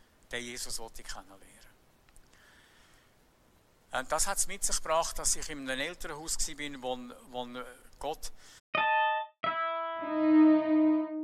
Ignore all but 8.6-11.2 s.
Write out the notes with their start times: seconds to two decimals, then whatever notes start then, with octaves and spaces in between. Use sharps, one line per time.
8.75 D#5 A5
9.44 E4 E5
9.99 D#4